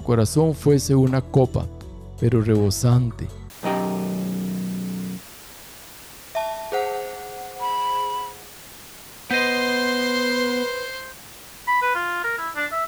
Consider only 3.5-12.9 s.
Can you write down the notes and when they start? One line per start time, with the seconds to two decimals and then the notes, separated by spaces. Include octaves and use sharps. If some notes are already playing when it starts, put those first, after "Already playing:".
3.63 B1 F#2 D#4 G4
6.35 E5 A5
6.72 G#4 C5 F#5
7.61 B5
9.31 B3 B4 C5 D#5 C6 G6
11.67 B5
11.82 B4
11.95 F4
12.24 A#4
12.38 E4
12.56 D4
12.72 E5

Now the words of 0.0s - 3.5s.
corazón fuese una copa, pero rebosante,